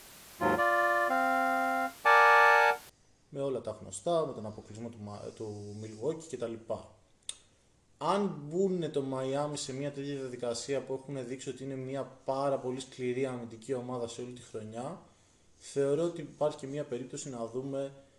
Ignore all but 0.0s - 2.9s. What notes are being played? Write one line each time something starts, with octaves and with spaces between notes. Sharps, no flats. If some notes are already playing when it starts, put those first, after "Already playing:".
D#2 G#2 F#3 F4
F4 D5
C4 F5
A#4 D5 F#5 G#5 A5 D6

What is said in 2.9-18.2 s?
με όλα τα γνωστά, με τον αποκλεισμό του, Μα- του Milwaukee κτλ αν μπουν το Miami σε μια τέτοια διαδικασία που έχουν δείξει ότι είναι μια πάρα πολύ σκληρή αμυντική ομάδα σε όλη τη χρονιά, θεωρώ ότι υπάρχει και μια περίπτωση να δούμε